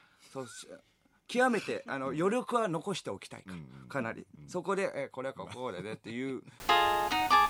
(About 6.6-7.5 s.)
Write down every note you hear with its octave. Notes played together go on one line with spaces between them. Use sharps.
F4 G#4 A4 D#5
D#4 F#5
G#4 A5 D6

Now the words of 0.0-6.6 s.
そうし極めてあの余力は残しておきたいか,、かなり、そこで、えこれはこうでねっていう